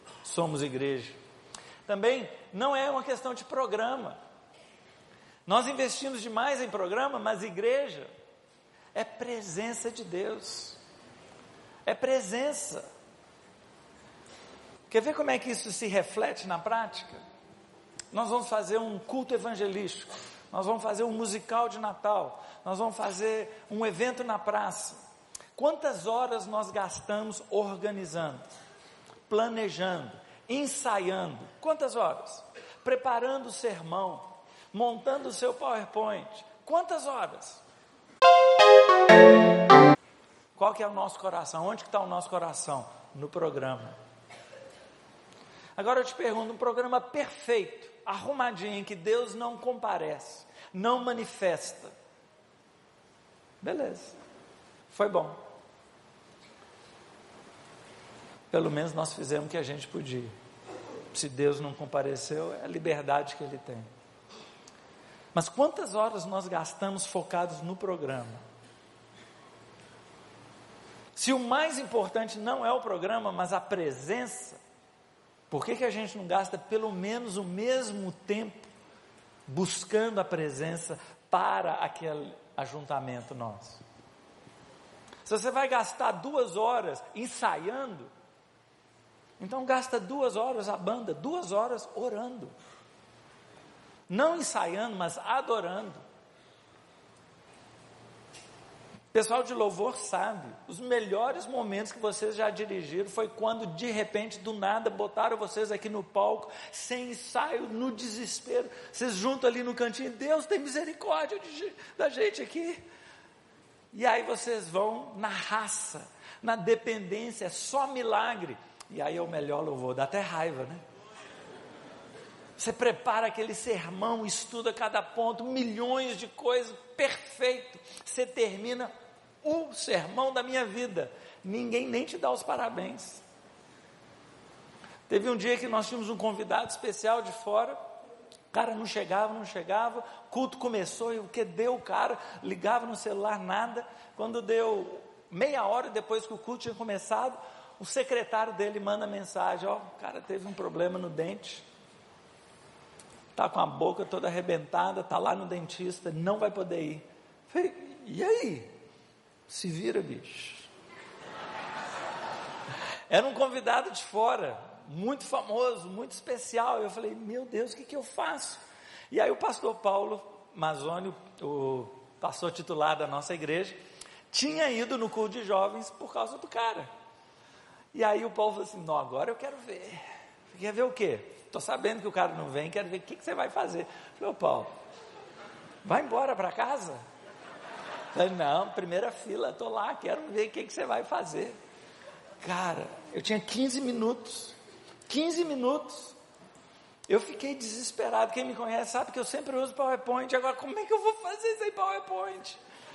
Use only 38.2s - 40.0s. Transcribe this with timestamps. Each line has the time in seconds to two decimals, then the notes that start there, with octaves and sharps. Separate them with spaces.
38.22 C5 F5
38.59 G#4 C5 D#5 G#6
38.89 F#4
39.09 F3 A3 C#5 A#6
39.70 D3 C4 G4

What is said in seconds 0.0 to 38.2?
somos igreja. Também não é uma questão de programa. Nós investimos demais em programa, mas igreja é presença de Deus. É presença. Quer ver como é que isso se reflete na prática? Nós vamos fazer um culto evangelístico, nós vamos fazer um musical de Natal, nós vamos fazer um evento na praça. Quantas horas nós gastamos organizando, planejando, ensaiando? Quantas horas? Preparando o sermão, montando o seu PowerPoint. Quantas horas?